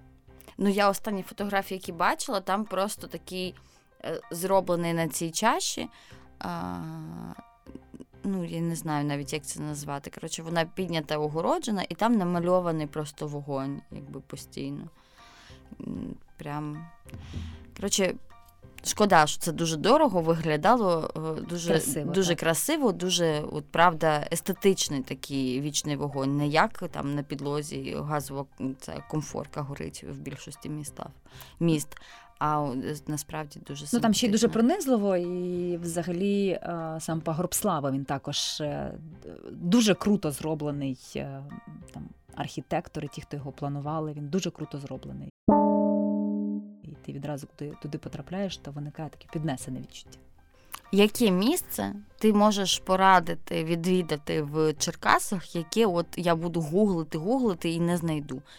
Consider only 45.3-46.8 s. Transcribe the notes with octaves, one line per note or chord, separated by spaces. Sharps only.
G#3 D4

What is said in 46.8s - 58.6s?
І ти відразу туди, туди потрапляєш, то виникає таке піднесене відчуття. Яке місце ти можеш порадити відвідати в Черкасах, яке от я буду гуглити, гуглити і не знайду.